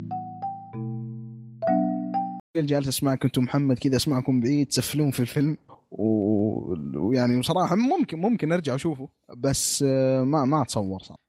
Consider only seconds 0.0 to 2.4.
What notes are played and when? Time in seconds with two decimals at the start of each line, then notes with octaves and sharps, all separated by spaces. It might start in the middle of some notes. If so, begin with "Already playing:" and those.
Already playing: A2 E3 G3 B3 E4
0.11 F#5
0.42 G5
0.73 B2 A3 E4
1.62 E5
1.67 F#3 B3 D4 F#5
2.14 G5